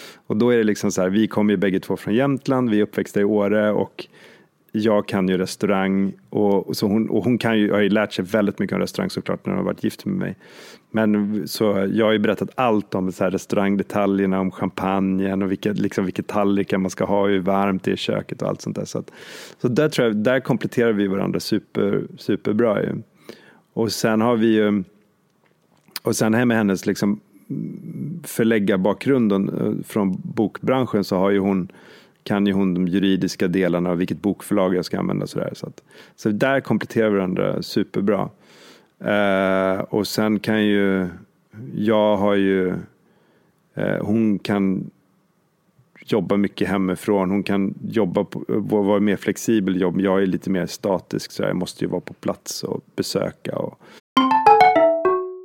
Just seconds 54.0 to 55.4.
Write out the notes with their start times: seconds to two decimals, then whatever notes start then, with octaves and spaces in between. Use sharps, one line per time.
54.17 C4 C6
54.31 A5
54.46 A4 G#5
54.61 F#5
54.76 D#4 E5
55.05 F#4